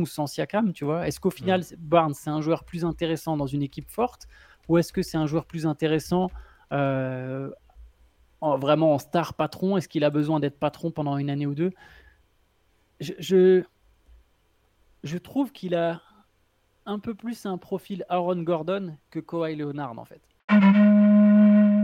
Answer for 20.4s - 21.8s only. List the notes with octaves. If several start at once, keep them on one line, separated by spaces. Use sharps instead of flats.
G#3
G3
G#3